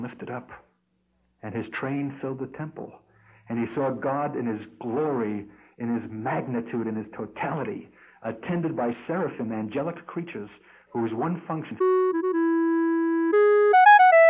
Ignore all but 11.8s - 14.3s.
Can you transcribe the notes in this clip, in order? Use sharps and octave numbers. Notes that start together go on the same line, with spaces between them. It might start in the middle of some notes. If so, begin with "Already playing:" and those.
Already playing: F#4
E4
F#4
E4
G#4
F#5
G#5
F#5
E5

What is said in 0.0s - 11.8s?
lifted up, and his train filled the temple. And he saw God in his glory, in his magnitude, in his totality, attended by seraphim, angelic creatures, whose one function